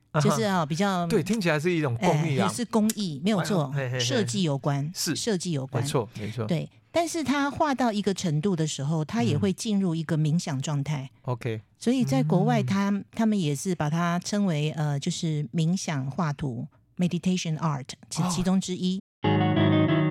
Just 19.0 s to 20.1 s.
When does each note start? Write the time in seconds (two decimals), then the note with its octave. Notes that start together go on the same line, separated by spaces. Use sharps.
19.24 G#2 D#3 F#3 G#4
19.41 F#4
19.56 G#2 D#3 F#3 E4
19.72 D#4
19.88 D#3 F#3 E4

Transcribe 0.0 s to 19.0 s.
就是啊，比较对，听起来是一种工艺啊，也是工艺，没有错，设计有关，是。设计有关，没错，没错。对，但是他画到一个程度的时候，他也会进入一个冥想状态。OK，所以在国外，他他们也是把它称为呃，就是冥想画图。Meditation art 其其中之一。